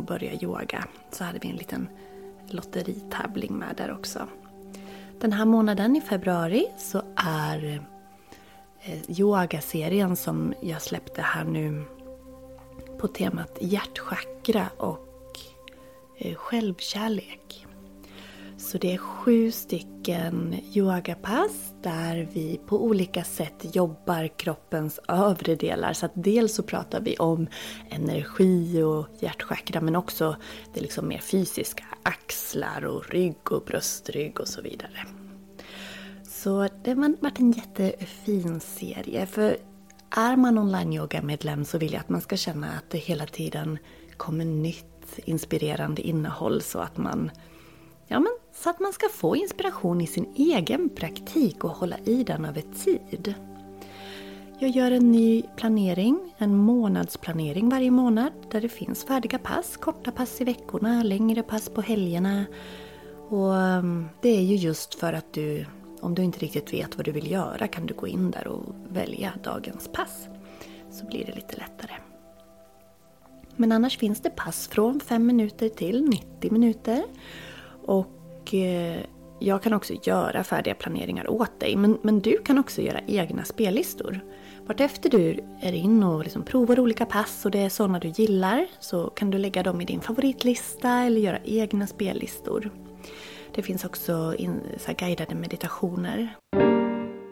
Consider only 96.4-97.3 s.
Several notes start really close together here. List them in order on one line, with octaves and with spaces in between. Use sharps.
G3 D4 A#3